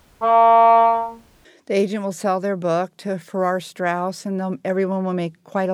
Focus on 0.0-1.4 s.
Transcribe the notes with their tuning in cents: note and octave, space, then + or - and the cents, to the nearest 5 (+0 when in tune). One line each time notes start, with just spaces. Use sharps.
A#3 -30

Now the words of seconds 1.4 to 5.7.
the agent will sell their book to Farrar Straus, and everyone will make quite a